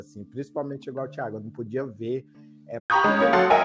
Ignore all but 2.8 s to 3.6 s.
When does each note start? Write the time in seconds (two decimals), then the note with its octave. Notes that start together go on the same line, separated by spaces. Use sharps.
2.90 G4 A#5 B5 C#6 D#6 G6
3.04 G#3 C#4
3.19 A#3 C#4 C#5
3.33 F#3 A4 F5 F#5 C6 A6
3.50 A#4 D#5 E5 G5 G#5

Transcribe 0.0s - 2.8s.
assim. Principalmente igual o Thiago, eu não podia ver é